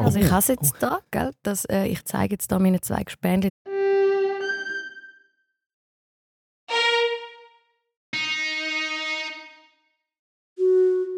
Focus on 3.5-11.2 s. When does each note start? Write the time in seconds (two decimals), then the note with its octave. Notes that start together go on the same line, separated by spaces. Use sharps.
3.69 G4
4.43 G6
6.72 A#4
8.14 D#4
10.58 F#4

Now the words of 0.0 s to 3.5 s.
Also ich Oh. habe es jetzt da, gell? Das, äh, ich zeige jetzt da meine zwei Gespänli.